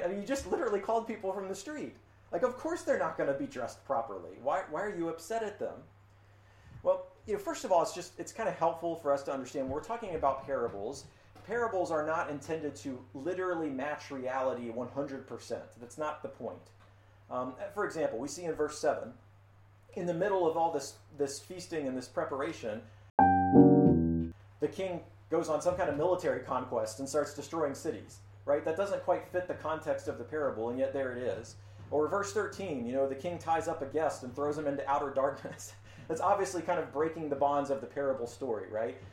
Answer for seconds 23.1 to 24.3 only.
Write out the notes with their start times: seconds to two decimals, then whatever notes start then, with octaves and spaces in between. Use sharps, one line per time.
23.19 F#2 G5
23.52 C#3 F#3 A#3 D4
23.86 E2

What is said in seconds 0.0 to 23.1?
I mean, you just literally called people from the street. Like, of course they're not going to be dressed properly. Why, why are you upset at them? Well, you know, first of all, it's just it's kind of helpful for us to understand when we're talking about parables. Parables are not intended to literally match reality 100%. That's not the point. Um, for example, we see in verse 7, in the middle of all this, this feasting and this preparation,